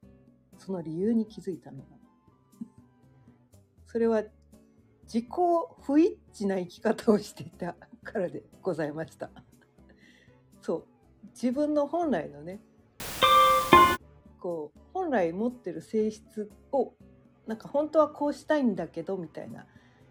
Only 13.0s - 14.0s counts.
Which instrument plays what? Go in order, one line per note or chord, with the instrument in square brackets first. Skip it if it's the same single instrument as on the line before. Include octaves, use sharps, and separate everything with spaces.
[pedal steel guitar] C5 D6
[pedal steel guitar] F4 F#6 [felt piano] C6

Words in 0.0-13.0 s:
その理由に気づいたのが。それは自己不一致な生き方をしていたからでございました。そう。自分の本来のね